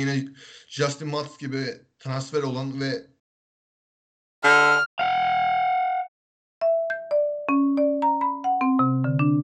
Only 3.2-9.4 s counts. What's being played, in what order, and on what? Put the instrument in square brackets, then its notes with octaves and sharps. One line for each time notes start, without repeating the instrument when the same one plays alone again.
[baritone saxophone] D3 [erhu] F6
[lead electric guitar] F5 F#5
[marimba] E5
G6
D5
C#4
D5
A#5
B5
F#5
C4
C3
D3
D4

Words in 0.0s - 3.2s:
yine Justin Matz gibi transfer olan ve